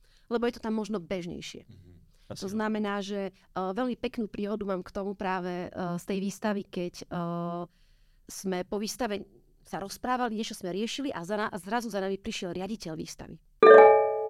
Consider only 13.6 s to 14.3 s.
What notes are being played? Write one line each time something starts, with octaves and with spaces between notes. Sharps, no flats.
A4 C#5 D#5 E5 G#5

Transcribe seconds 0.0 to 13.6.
lebo je to tam možno bežnejšie. Mm-hmm. To znamená, že uh, veľmi peknú príhodu mám k tomu práve uh, z tej výstavy, keď uh, sme po výstave sa rozprávali, niečo sme riešili a, za, a zrazu za nami prišiel riaditeľ výstavy.